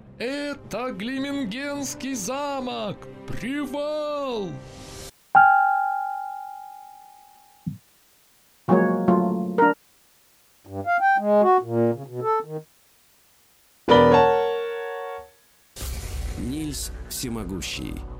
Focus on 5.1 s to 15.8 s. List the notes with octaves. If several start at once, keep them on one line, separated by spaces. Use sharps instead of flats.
G5 G#5 F6
F3 F#3 G#3 A#3 F#4 C#5
F#3 A3 F4
D4 A#4
G2
F5
G5
G#3
F#4
A#2
C#3
B2
A4
D#3
E1 B3 A#4 D5 B5 G7
A#4 C#5 F#5 A5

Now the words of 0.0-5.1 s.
Это Глимингенский замок! Привал!